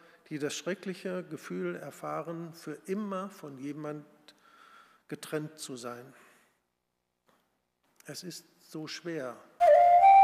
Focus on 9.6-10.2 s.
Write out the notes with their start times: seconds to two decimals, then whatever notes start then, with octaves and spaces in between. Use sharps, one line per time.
9.61 F5
9.68 D5
9.74 F5
10.01 G5